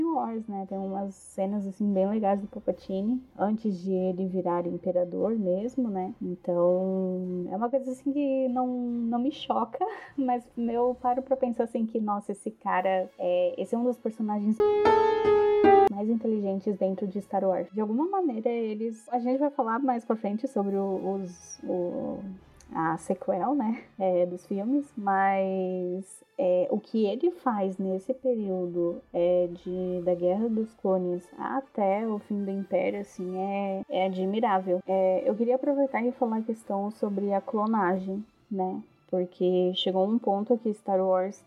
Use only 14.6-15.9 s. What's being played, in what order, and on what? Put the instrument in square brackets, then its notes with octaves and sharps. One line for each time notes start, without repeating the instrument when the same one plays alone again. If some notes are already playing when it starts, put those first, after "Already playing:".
Already playing: [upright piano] G#4
A4
G#4
G4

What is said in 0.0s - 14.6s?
Wars, né? Tem umas cenas assim bem legais do Palpatine antes de ele virar imperador mesmo, né? Então é uma coisa assim que não, não me choca, mas eu paro pra pensar assim que, nossa, esse cara é. Esse é um dos personagens